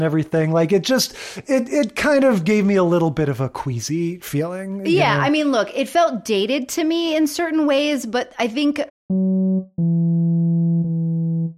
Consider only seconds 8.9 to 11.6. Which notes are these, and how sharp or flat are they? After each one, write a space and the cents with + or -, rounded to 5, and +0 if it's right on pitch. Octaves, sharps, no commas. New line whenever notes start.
F#3 +35
E3 +30
E3 +0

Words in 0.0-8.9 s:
everything, like it just, it, it kind of gave me a little bit of a queasy feeling. Yeah, know? I mean, look, it felt dated to me in certain ways, but I think